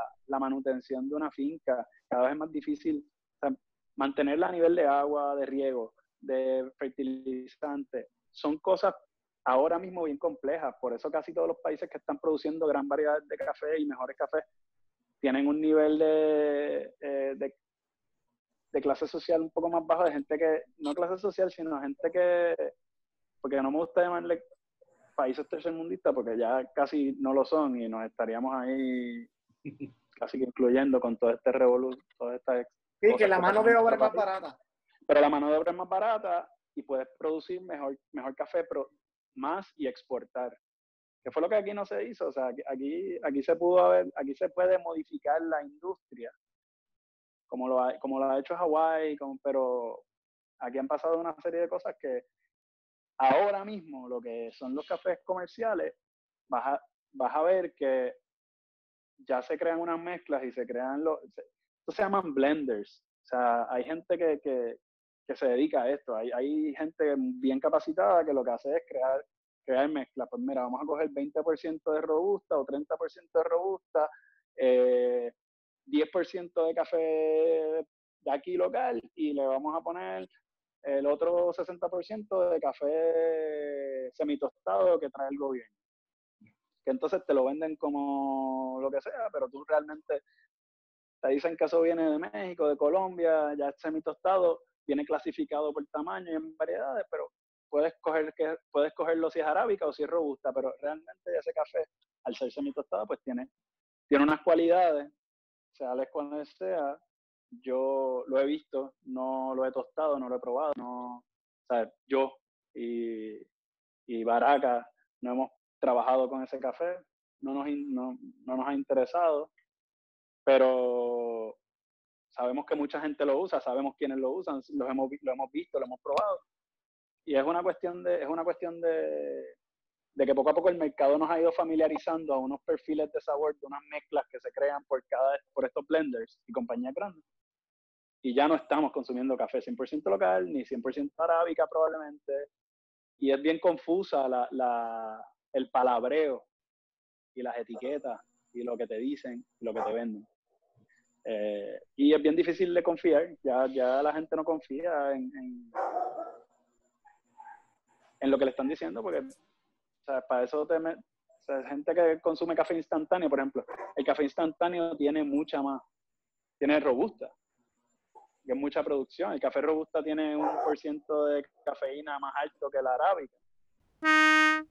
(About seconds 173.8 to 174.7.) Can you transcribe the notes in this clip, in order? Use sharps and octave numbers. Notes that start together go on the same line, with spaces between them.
D#4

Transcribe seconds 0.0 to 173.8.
la manutención de una finca, cada vez es más difícil o sea, mantenerla a nivel de agua, de riego, de fertilizante. Son cosas ahora mismo bien complejas, por eso casi todos los países que están produciendo gran variedad de café y mejores cafés tienen un nivel de, eh, de, de clase social un poco más bajo, de gente que, no clase social, sino gente que, porque no me gusta llamarle países tercermundistas, porque ya casi no lo son y nos estaríamos ahí casi que incluyendo con todo este revolución, todas estas Sí, que la que mano de obra es más barata. pero la mano de obra es más barata y puedes producir mejor, mejor café, pero más y exportar. Que fue lo que aquí no se hizo, o sea, aquí- aquí, aquí se pudo haber, aquí se puede modificar la industria, como lo ha, como lo ha hecho Hawái, pero aquí han pasado una serie de cosas que ahora mismo lo que son los cafés comerciales, vas a, vas a ver que ya se crean unas mezclas y se crean los, se, esto se llaman blenders, o sea, hay gente que, que, que se dedica a esto. Hay, hay gente bien capacitada que lo que hace es crear, crear mezclas. Pues mira, vamos a coger 20% de robusta o 30% de robusta, eh, 10% de café de aquí local y le vamos a poner el otro 60% de café semitostado que trae el gobierno. Que entonces te lo venden como lo que sea, pero tú realmente te dicen que eso viene de México, de Colombia, ya es semitostado, viene clasificado por tamaño y en variedades, pero puedes coger que puedes cogerlo si es arábica o si es robusta, pero realmente ese café, al ser semitostado, pues tiene, tiene unas cualidades, sea cual sea, yo lo he visto, no lo he tostado, no lo he probado, no, o sea, yo y, y Baraka no hemos trabajado con ese café, no nos, no, no nos ha interesado, pero sabemos que mucha gente lo usa, sabemos quiénes lo usan, los hemos, lo hemos visto, lo hemos probado. Y es una cuestión de, es una cuestión de, de que poco a poco el mercado nos ha ido familiarizando a unos perfiles de sabor, de unas mezclas que se crean por cada, por estos blenders y compañías grandes. Y ya no estamos consumiendo café 100% local, ni 100% arábica probablemente. Y es bien confusa la, la, el palabreo y las etiquetas y lo que te dicen y lo que te venden. Eh, y es bien difícil de confiar, ya, ya la gente no confía en, en, en lo que le están diciendo, porque o sea, para eso te o sea, gente que consume café instantáneo, por ejemplo, el café instantáneo tiene mucha más, tiene robusta, que es mucha producción. El café robusta tiene un por ciento de cafeína más alto que la arábica.